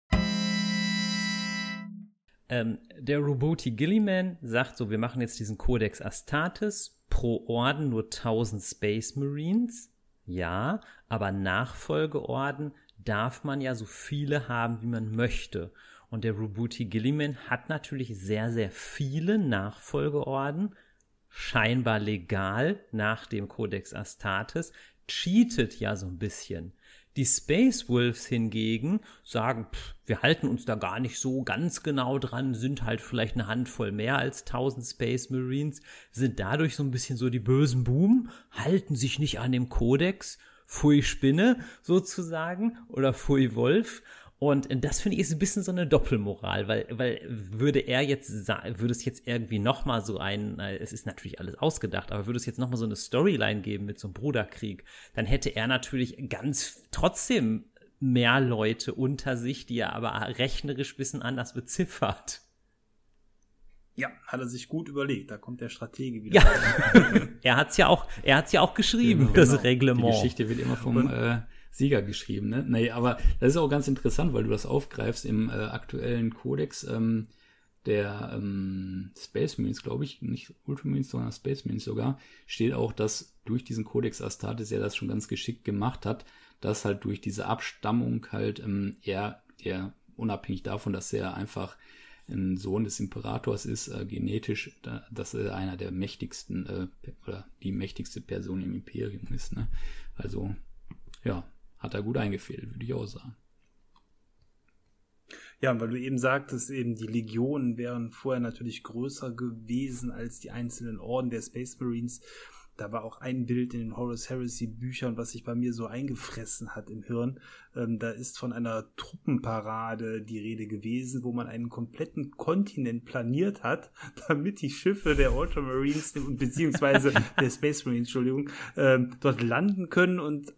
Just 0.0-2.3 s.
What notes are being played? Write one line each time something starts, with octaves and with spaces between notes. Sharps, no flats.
F3 G#3 C4 E5 B5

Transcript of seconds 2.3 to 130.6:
ähm, der Roboti Gilliman sagt so, wir machen jetzt diesen Codex Astartes, pro Orden nur 1000 Space Marines ja, aber Nachfolgeorden darf man ja so viele haben, wie man möchte. Und der Rubuti Gilliman hat natürlich sehr, sehr viele Nachfolgeorden, scheinbar legal nach dem Codex Astartes, cheatet ja so ein bisschen. Die Space Wolves hingegen sagen, pff, wir halten uns da gar nicht so ganz genau dran, sind halt vielleicht eine Handvoll mehr als 1000 Space Marines, sind dadurch so ein bisschen so die bösen Boom, halten sich nicht an dem Kodex, Pfui Spinne sozusagen oder Pfui Wolf Und das finde ich ist ein bisschen so eine Doppelmoral, weil, weil würde er jetzt, würde es jetzt irgendwie nochmal so ein, es ist natürlich alles ausgedacht, aber würde es jetzt nochmal so eine Storyline geben mit so einem Bruderkrieg, dann hätte er natürlich ganz trotzdem mehr Leute unter sich, die er aber rechnerisch bisschen anders beziffert. Ja, hat er sich gut überlegt. Da kommt der Stratege wieder. Ja. er hat's ja auch, er hat's ja auch geschrieben, genau, das genau. Reglement. Die Geschichte wird immer vom äh, Sieger geschrieben, ne? Nee, aber das ist auch ganz interessant, weil du das aufgreifst im äh, aktuellen Kodex ähm, der ähm, Space Marines, glaube ich, nicht Ultramarines, sondern Space Marines sogar, steht auch, dass durch diesen Codex Astartes er das schon ganz geschickt gemacht hat, dass halt durch diese Abstammung halt ähm, er, er unabhängig davon, dass er einfach ein Sohn des Imperators ist, äh, genetisch, da, dass er einer der mächtigsten äh, oder die mächtigste Person im Imperium ist. Ne? Also ja, hat er gut eingefädelt, würde ich auch sagen. Ja, weil du eben sagtest, eben die Legionen wären vorher natürlich größer gewesen als die einzelnen Orden der Space Marines. Da war auch ein Bild in den Horus Heresy Büchern, was sich bei mir so eingefressen hat im Hirn. Ähm, da ist von einer Truppenparade die Rede gewesen, wo man einen kompletten Kontinent planiert hat, damit die Schiffe der Ultramarines beziehungsweise der Space Marines, Entschuldigung, ähm, dort landen können und